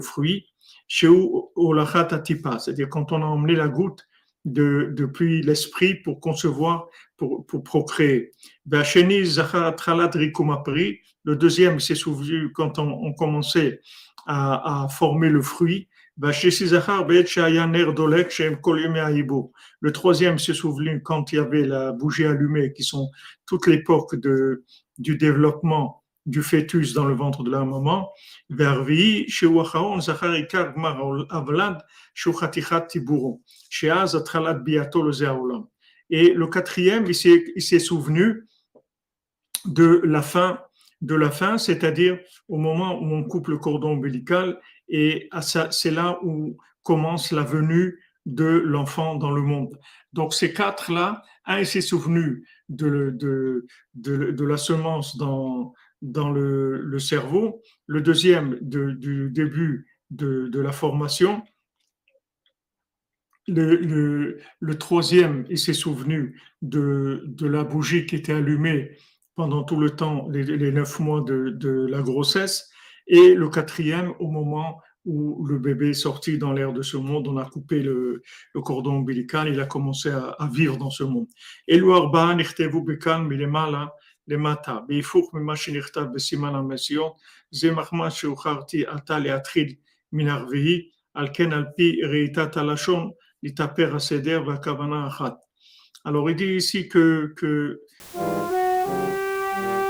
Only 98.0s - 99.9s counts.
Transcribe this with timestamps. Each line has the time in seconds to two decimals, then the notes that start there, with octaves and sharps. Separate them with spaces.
98.14 G#2 E3 G3 F4
98.50 F#4
98.85 D#2 C#3 F#3 G4
99.54 A#2 G3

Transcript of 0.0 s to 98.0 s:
fruit. Chez c'est-à-dire quand on a emmené la goutte de, depuis l'esprit pour concevoir, pour, pour procréer. Le deuxième s'est souvenu quand on, on commençait à, à, former le fruit. Le troisième s'est souvenu quand il y avait la bougie allumée, qui sont toute l'époque de, du développement du fœtus dans le ventre de la maman. Et le quatrième, il s'est souvenu de la fin, de la fin, c'est-à-dire au moment où on coupe le cordon ombilical et c'est là où commence la venue de l'enfant dans le monde. Donc ces quatre-là, un s'est souvenu de, de, de, de, la semence dans, dans le, le cerveau, le deuxième de, du début de, de la formation, le, le, le, troisième, il s'est souvenu de, de, la bougie qui était allumée pendant tout le temps, les, les neuf mois de, de, la grossesse. Et le quatrième, au moment où le bébé est sorti dans l'air de ce monde, on a coupé le, le cordon ombilical, il a commencé à, à, vivre dans ce monde. Alors il dit ici que, que,